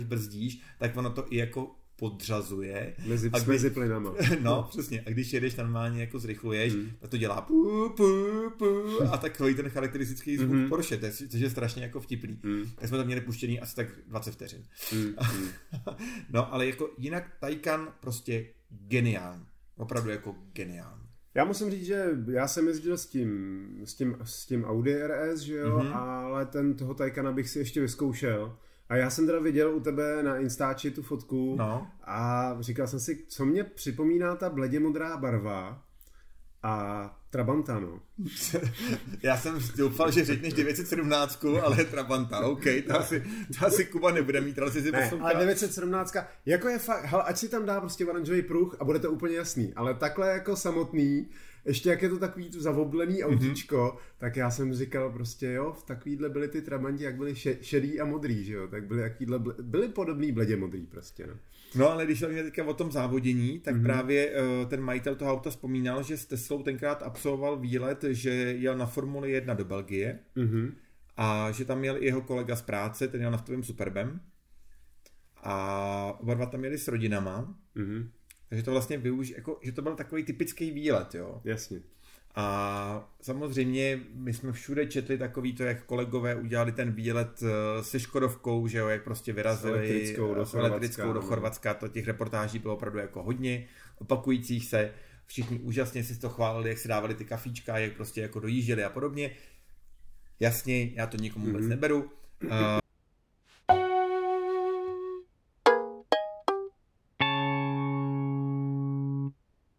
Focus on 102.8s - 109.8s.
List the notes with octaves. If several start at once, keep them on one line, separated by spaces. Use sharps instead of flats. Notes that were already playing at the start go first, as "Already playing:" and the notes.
F#4 F#5
A#3 G#4 B4
D#5 G#5
G4
C#3 C#5 A5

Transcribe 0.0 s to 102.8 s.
brzdíš, tak ono to i jako podřazuje. Mezi, a když, mezi plynama. No, přesně. A když jedeš normálně jako zrychluješ, hmm. tak to dělá pu, pu, pu, a takový ten charakteristický zvuk hmm. Porsche, to je, což je strašně jako vtipný. Hmm. Tak jsme tam měli puštěný asi tak 20 vteřin. Hmm. no, ale jako jinak Taycan prostě geniální. Opravdu jako geniální. Já musím říct, že já jsem jezdil s tím, s tím, s tím Audi RS, že jo, mm-hmm. ale ten toho Taycana bych si ještě vyzkoušel. A já jsem teda viděl u tebe na Instači tu fotku no. a říkal jsem si, co mě připomíná ta bledě modrá barva a Trabanta, no. Já jsem doufal, že řekneš 917, ale Trabanta, OK, to asi, to asi Kuba nebude mít, ale si si ne, ale 917, jako je fakt, hele, ať si tam dá prostě oranžový pruh a bude to úplně jasný, ale takhle jako samotný, ještě jak je to takový tu zavoblený mhm. autíčko, mm-hmm. tak já jsem říkal prostě jo, v takovýhle byly ty Trabanti, jak byly šedý a modrý, že jo, tak byly jakýhle, byly podobný bledě modrý prostě, no. No ale když se teďka o tom závodění, tak mm-hmm. právě uh, ten majitel toho auta vzpomínal, že s Teslou tenkrát absolvoval výlet, že jel na Formuli 1 do Belgie mm-hmm. a že tam měl i jeho kolega z práce, ten jel naftovým Superbem a oba dva tam jeli s rodinama. Mm-hmm Takže to vlastně využij, jako, že to byl takový typický výlet, jo. Jasně. A samozřejmě my jsme všude četli takový to, jak kolegové udělali ten výlet eh, se Škodovkou, že jo, jak prostě vyrazili elektrickou do, elektrickou do Chorvatska, to těch reportáží bylo opravdu jako hodně opakujících se, všichni úžasně si to chválili, jak si dávali ty kafíčka, jak prostě jako dojížděli a podobně. Jasně, já to nikomu vůbec mm-hmm. neberu. Uh,